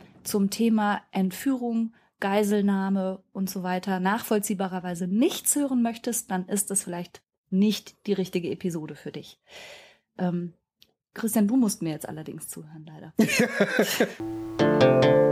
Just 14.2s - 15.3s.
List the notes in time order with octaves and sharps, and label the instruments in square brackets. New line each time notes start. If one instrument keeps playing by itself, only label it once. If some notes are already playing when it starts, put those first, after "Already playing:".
Already playing: [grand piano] A2
[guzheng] D3 [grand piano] F3 A3 D4 F4
[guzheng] C3
D3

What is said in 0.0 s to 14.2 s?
zum Thema Entführung, Geiselnahme und so weiter nachvollziehbarerweise nichts hören möchtest, dann ist das vielleicht nicht die richtige Episode für dich. Ähm, Christian, du musst mir jetzt allerdings zuhören, leider.